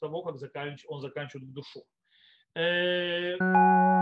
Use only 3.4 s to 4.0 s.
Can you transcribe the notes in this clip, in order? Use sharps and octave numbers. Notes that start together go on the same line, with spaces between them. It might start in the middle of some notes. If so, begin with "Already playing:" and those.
Already playing: F#3 F#6
G#5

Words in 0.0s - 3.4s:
того, как он заканчивает душу. Э,